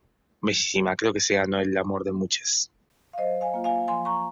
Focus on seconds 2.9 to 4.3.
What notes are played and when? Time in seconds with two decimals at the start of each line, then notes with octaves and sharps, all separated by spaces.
3.13 F5
3.18 F#3 C5 D#5
3.41 F5 G#5
3.54 A#3 F4
3.64 F5 G#5
3.88 F3 G#5 C6
4.05 A#5 C#6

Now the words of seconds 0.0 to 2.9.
bellísima. Creo que se ganó el amor de muchos.